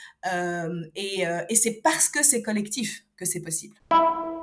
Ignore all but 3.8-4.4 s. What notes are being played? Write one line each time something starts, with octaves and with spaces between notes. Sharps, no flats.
E4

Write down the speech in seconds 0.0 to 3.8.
euh, et, euh, et c'est parce que c'est collectif que c'est possible.